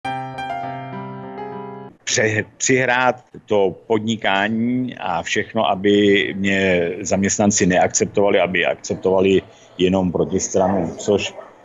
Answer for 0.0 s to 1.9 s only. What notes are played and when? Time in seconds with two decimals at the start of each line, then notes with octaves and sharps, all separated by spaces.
0.05 C3 G5
0.34 C3 G5
0.50 F5
0.63 C3
0.93 G3
1.23 C3
1.38 G#4
1.52 G3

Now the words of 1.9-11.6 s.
pře- přihrát to podnikání a všechno, aby mě zaměstnanci neakceptovali, aby akceptovali jenom protistranu, což